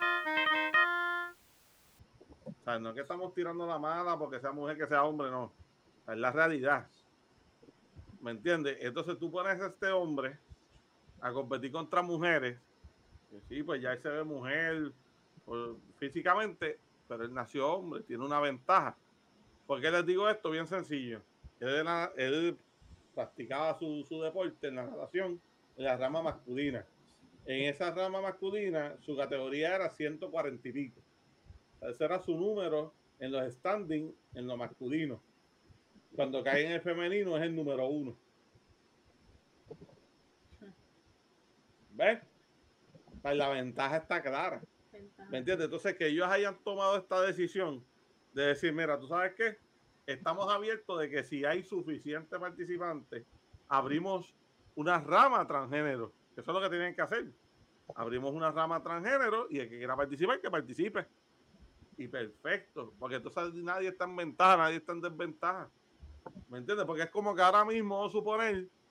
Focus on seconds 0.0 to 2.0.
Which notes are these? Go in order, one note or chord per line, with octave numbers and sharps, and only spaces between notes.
F4 D#5
D#4
C5
D#5
D#4
C5
F4 D#5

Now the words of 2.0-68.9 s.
O sea, no es que estamos tirando la mala porque sea mujer que sea hombre, no. Es la realidad. ¿Me entiendes? Entonces tú pones a este hombre a competir contra mujeres. Sí, pues ya él se ve mujer físicamente, pero él nació hombre, tiene una ventaja. ¿Por qué les digo esto? Bien sencillo. Él practicaba su, su deporte en la natación en la rama masculina. En esa rama masculina, su categoría era 140 y pico. Ese era su número en los standings en lo masculino. Cuando cae en el femenino es el número uno. ¿Ves? Pues la ventaja está clara. ¿Me entiendes? Entonces, que ellos hayan tomado esta decisión de decir, mira, tú sabes qué, estamos abiertos de que si hay suficiente participantes, abrimos una rama transgénero. Eso es lo que tienen que hacer. Abrimos una rama transgénero y el que quiera participar, que participe. Y perfecto, porque entonces nadie está en ventaja, nadie está en desventaja. ¿Me entiendes? Porque es como que ahora mismo, vamos a suponer,